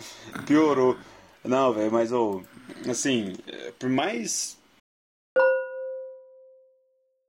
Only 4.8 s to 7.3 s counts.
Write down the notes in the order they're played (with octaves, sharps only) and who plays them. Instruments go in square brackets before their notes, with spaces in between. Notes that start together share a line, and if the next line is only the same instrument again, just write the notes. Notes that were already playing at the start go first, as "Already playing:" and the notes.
[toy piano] C5 B5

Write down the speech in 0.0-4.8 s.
piorou. Não, velho, mas, oh, assim, por mais